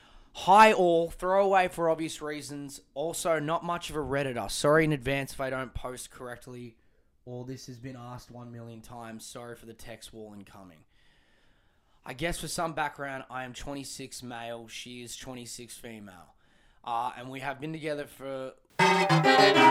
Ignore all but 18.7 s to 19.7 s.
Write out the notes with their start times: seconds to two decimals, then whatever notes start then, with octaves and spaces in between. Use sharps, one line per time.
18.79 F3
19.09 D#3
19.24 G#3 C4 G4
19.38 C#3 G3 G#3
19.54 B2 D#4 E4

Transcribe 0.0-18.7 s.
Hi, all. Throwaway for obvious reasons. Also, not much of a Redditor. Sorry in advance if I don't post correctly. All this has been asked one million times. Sorry for the text wall incoming. I guess for some background, I am 26 male. She is 26 female. Uh, and we have been together for